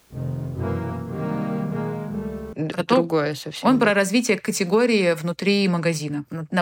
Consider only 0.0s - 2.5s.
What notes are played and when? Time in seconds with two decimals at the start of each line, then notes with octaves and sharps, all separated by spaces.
0.13 F1 D#3
0.55 F#2 B2 E3 A#3
1.08 C3 D#3 F#3 G3 A#3
1.71 A#2 D#3 G#3 A#3
2.07 C#2 G3 A3